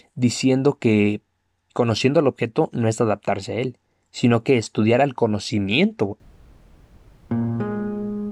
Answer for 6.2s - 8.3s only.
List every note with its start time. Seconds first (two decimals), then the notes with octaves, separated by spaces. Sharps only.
7.31 A#2
7.60 G#3